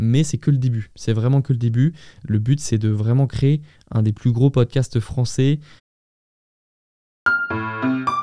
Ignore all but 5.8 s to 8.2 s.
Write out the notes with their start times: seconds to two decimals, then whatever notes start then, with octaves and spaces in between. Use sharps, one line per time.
7.26 F6
7.50 A2
7.82 C3
8.07 D6